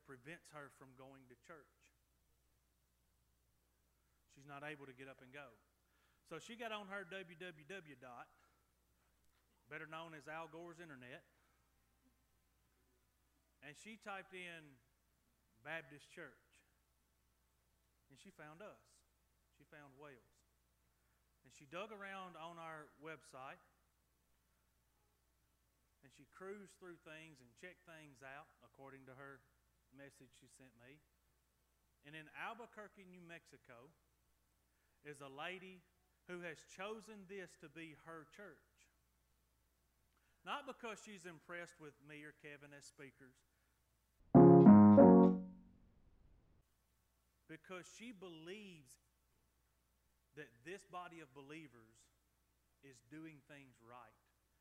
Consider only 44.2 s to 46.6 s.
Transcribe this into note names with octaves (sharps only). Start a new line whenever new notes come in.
C#3 F3
G#2
F#3 A#3 C#4